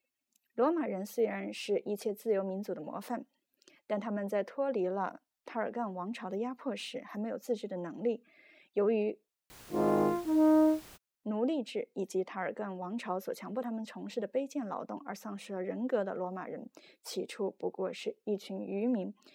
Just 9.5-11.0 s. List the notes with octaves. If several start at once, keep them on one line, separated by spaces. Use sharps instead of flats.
G#1 G#2 D#3 F4
D#4